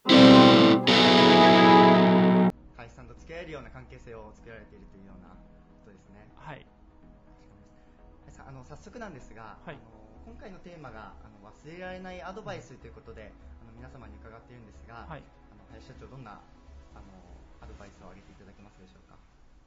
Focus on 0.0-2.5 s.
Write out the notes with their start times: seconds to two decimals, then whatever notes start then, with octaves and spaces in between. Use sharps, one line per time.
0.10 B2 G3 C4 E4 A4 D5
0.88 F#3 B3 E4 G#4 A4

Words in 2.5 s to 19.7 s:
う会社さんと付き合えるような関係性を作られているというようなことですね。はい。あの早速なんですが、はい、あの今回のテーマがあの忘れられないアドバイスということで、あの皆様に伺っているんですが、はい、あの林社長どんなあのアドバイスを挙げていただけますでしょうか？